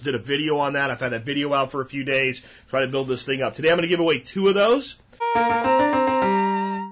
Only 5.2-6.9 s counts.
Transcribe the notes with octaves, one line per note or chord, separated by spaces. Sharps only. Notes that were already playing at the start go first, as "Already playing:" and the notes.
Already playing: A#4
A#3
A#3
C4 A#5
D4
C4 A#5
C4
G3